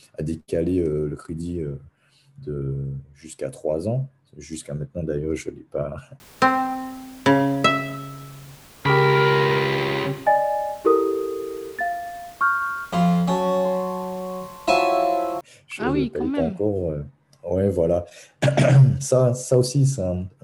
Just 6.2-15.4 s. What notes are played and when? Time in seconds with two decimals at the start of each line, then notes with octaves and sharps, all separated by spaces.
6.42 C4
7.26 C#3
7.64 E5
8.86 C#2 C#3 G4 A#4 B5
10.26 D5 D#5 G#5 A6
10.85 E4 G4 A4 A#4 D#6
11.79 F5 A6
12.41 C#6 F6 G6
12.93 F2 F4 B5
13.28 F#3 C#4 A5
13.65 C6
14.68 F3 F#3 E4 E5 G#5 A5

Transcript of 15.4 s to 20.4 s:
je ah oui, quand pas encore. Euh. Oui, voilà. ça, ça aussi, c'est un,